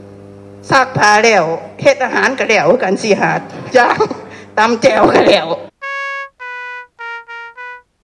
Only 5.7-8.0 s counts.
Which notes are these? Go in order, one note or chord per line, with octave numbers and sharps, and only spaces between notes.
C#5
B4
A#4
A#4
B4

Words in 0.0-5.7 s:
ซากผ้าแล้วเฮ็ดอาหารก็แล้วกันสิหาดจ้างตำแจวก็แล้ว